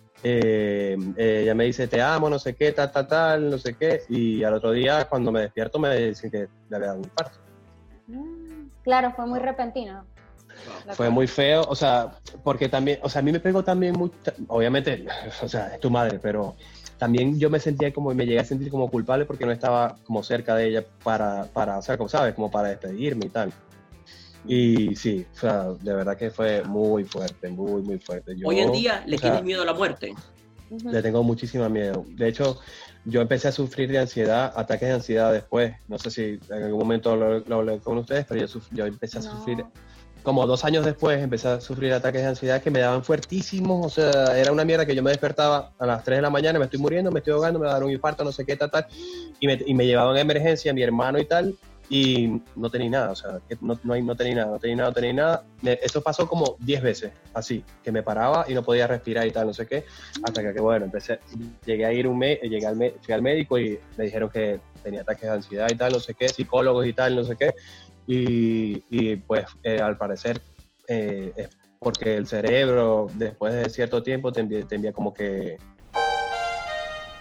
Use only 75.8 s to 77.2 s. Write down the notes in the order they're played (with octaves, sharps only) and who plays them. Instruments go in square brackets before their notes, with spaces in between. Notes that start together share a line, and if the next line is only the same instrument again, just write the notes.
[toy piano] A#4 D5 G#5 C6 [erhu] G5
[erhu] F5
D#5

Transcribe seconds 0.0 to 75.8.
eh, ella me dice, te amo, no sé qué, tal, tal, tal, no sé qué. Y al otro día, cuando me despierto, me dicen que le había dado un infarto. Mm, claro, fue muy repentino. Fue muy feo, o sea, porque también, o sea, a mí me pegó también mucho, obviamente, o sea, es tu madre, pero también yo me sentía como, me llegué a sentir como culpable porque no estaba como cerca de ella para, para o sea, como sabes, como para despedirme y tal. Y sí, o sea, de verdad que fue muy fuerte, muy, muy fuerte. Hoy en día, ¿le tienes miedo a la muerte? Le tengo muchísimo miedo. De hecho, yo empecé a sufrir de ansiedad, ataques de ansiedad después. No sé si en algún momento lo, hablé con ustedes, pero yo, yo empecé a sufrir como dos años después empecé a sufrir ataques de ansiedad que me daban fuertísimos, o sea, era una mierda que yo me despertaba a las 3 de la mañana, me estoy muriendo, me estoy ahogando, me va a dar un infarto, no sé qué, tal, tal, y me, y me llevaban a emergencia mi hermano y tal, y no tenía nada, o sea, no, no, tenía nada, no tenía nada, no tenía nada. eso pasó como 10 veces, así, que me paraba y no podía respirar y tal, no sé qué, hasta que, bueno, empecé, llegué a ir un mes, llegué al, fui al médico y me dijeron que tenía ataques de ansiedad y tal, no sé qué, psicólogos y tal, no sé qué, y, pues eh, al parecer eh, es porque el cerebro después de cierto tiempo te envía, como que